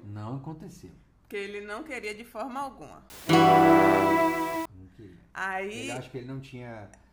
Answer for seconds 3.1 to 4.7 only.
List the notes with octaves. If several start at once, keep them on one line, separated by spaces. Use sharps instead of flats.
G2 E3 E4 F#4